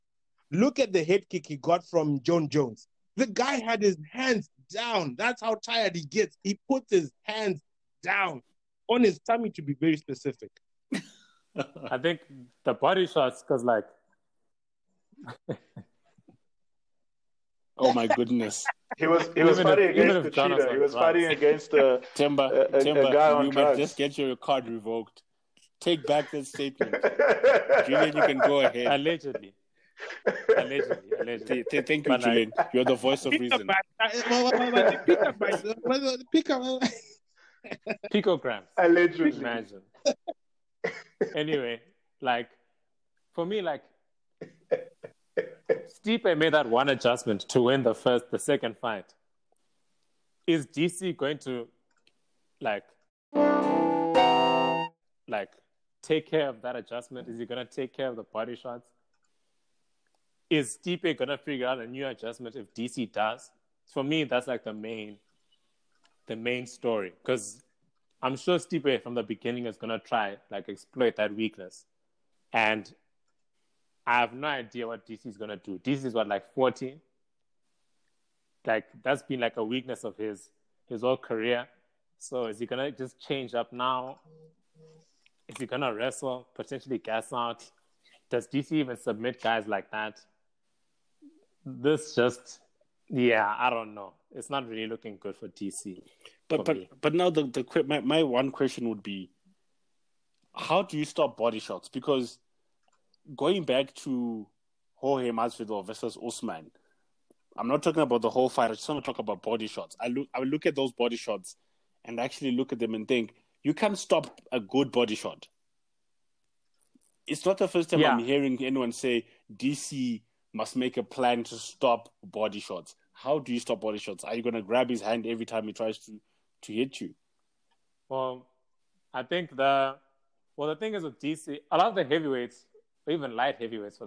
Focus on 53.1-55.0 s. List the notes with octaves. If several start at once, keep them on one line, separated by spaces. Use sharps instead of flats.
C2 D4
E3 D4
C3 C5 F#5 A#5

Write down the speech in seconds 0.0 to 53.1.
Look at the head kick he got from Jon Jones. The guy had his hands down. That's how tired he gets. He puts his hands down on his tummy, to be very specific. I think the body shots because like Oh my goodness. He was he was Even fighting if- against the Jonas cheater. He was drugs. fighting against the Themba, A- a- a guy on you might just get your card revoked. Take back that statement. Julian, you can go ahead. allegedly, allegedly, allegedly. Th- th- Thank you, Julian. You're the voice of reason. pick up. Picograms. Allegedly. Imagine. anyway, like for me, like Stipe made that one adjustment to win the first, the second fight. Is DC going to like,